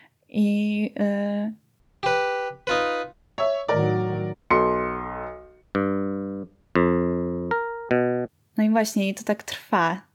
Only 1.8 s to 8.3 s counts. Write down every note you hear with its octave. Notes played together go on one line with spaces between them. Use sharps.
G4 B4
D#4 F4 B4
C#5 E5
A2 D#3 F#3 A#4 D5
B1 A4 C6 C#7
G2
F2
A#4
B2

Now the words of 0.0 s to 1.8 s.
I, y,